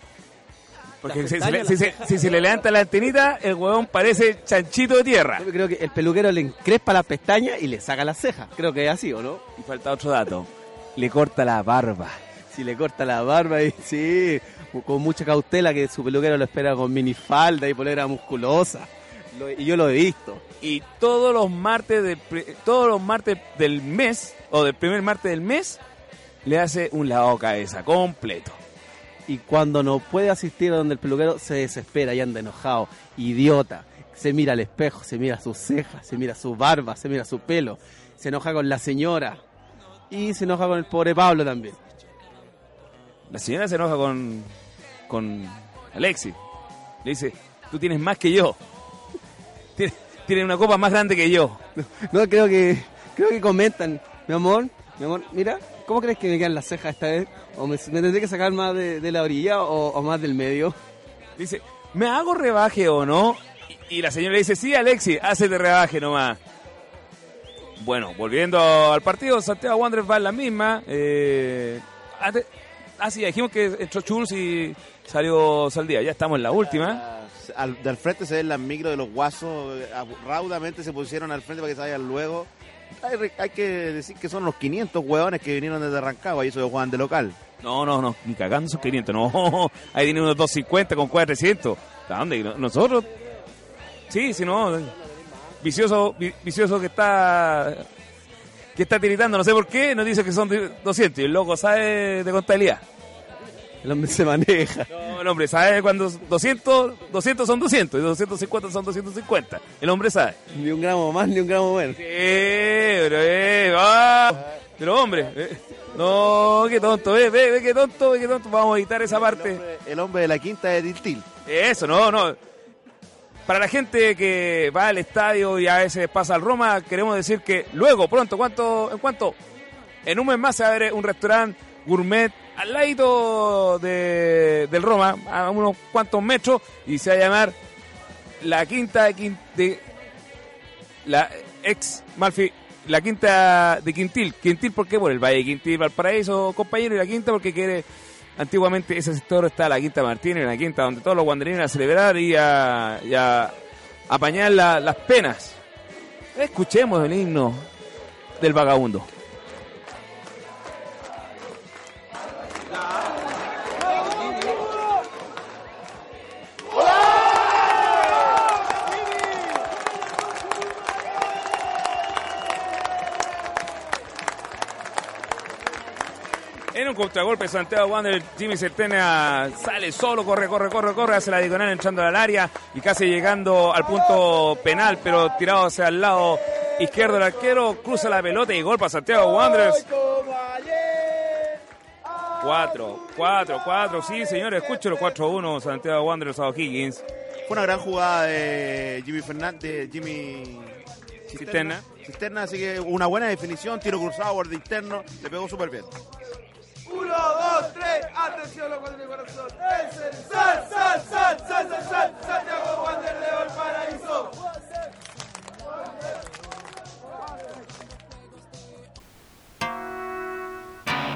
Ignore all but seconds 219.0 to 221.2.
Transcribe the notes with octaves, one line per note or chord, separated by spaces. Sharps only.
A#3 E4 F#4 C5
D2 C#3 B3 A#4 D5